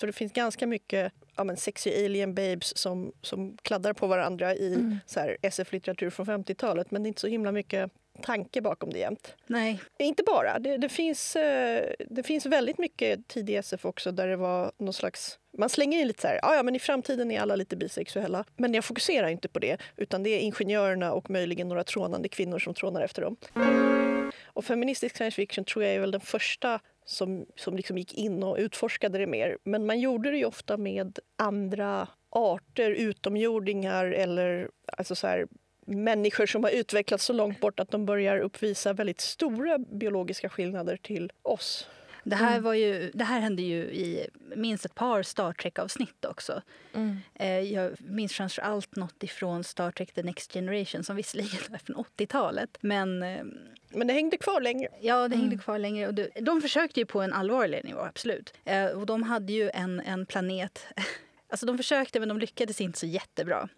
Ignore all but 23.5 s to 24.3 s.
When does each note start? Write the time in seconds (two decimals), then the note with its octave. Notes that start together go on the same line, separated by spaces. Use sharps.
23.56 A#3
23.59 C5
23.62 C#5
23.65 C#4
23.68 G#4